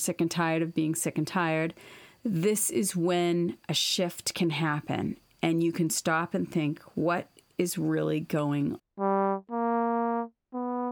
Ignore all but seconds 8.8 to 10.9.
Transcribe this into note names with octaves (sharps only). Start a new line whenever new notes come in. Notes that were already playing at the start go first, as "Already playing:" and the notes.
G3
A#3
B3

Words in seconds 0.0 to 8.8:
sick and tired of being sick and tired, this is when a shift can happen and you can stop and think, what is really going